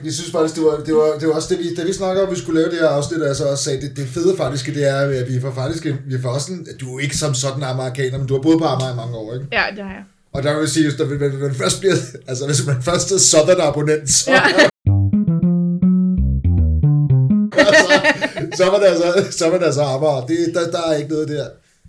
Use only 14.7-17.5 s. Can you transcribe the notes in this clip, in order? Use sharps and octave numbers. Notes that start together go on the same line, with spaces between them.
G2
G#3
E3
F3
F#3
C2
F2
D#2
D3
C3
G#3